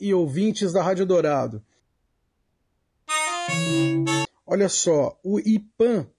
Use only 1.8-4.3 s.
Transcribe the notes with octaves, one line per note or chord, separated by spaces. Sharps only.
D#4 D#6
F4
D#3 E3 C#5
C#3 E4
A4 C#5